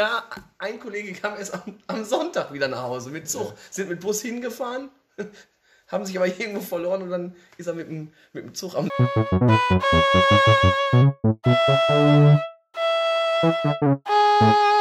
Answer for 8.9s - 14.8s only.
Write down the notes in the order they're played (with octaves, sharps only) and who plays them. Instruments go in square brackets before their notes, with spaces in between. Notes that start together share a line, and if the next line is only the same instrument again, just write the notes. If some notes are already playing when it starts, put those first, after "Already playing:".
Already playing: [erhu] C#5
[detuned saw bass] B2
A2
F#2
B2
[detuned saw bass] A2 [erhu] B4
[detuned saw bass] F#2
[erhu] C#5
[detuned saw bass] E2
F#2
G#2
A2
F#2
B2
C#3
A2
[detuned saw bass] B2 [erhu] E5
[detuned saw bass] C#3
D3
[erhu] E5
[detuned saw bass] E3
D3
D3
C#3
[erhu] G#4
[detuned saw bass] A2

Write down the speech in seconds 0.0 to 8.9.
Ja, ein Kollege kam erst am, am Sonntag wieder nach Hause mit Zug. Sind mit Bus hingefahren, haben sich aber irgendwo verloren und dann ist er mit dem, mit dem Zug am